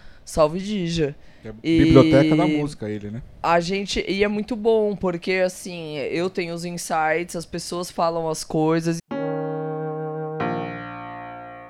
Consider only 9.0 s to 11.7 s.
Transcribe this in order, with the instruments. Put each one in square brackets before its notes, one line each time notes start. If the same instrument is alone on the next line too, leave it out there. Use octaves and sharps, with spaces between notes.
[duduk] D#3 [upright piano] C#4
[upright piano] A#1